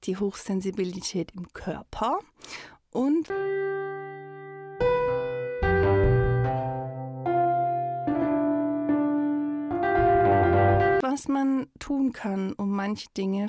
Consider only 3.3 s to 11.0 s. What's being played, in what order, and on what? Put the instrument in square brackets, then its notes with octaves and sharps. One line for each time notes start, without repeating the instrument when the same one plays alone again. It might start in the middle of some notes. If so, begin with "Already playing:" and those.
Already playing: [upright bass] D3 [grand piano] G4
[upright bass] D3 [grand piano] B4
[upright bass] C3
[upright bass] F2 [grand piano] G4
[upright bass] G2
B2
B2
C3
[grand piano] F4
[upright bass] B2 [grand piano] D4
[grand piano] E4
D4
D4
[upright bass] A2 [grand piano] F4
[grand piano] G4
[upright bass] A2 [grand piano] F4
[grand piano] G4
[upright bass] F2
[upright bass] G2 [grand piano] F4
[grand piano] G4
[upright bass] F2 [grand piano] F4
[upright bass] G2 [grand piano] G4
[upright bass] C3 [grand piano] F4
[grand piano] G4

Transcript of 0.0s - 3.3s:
die Hochsensibilität im Körper und